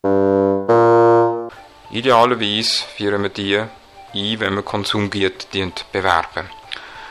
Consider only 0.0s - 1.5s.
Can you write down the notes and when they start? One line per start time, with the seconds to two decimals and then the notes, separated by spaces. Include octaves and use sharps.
0.04 G2
0.69 A#2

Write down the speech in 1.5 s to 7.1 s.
Idealerweise führen wir die ein, wenn wir Konsumgüter bewerben.